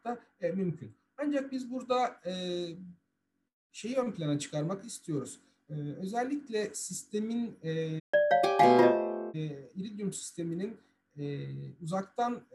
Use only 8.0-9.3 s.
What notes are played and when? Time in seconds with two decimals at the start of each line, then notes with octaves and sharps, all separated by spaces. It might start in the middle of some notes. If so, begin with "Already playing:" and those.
8.13 D5
8.31 C#5 F5
8.43 G4 G5 G#5
8.59 B2 A3 F5 G#5 C6
8.79 F4 C5 D#5